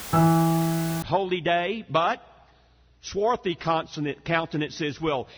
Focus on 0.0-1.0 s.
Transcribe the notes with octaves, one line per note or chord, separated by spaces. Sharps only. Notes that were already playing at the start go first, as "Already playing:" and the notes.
E3 E6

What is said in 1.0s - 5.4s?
holy day, but swarthy countenances will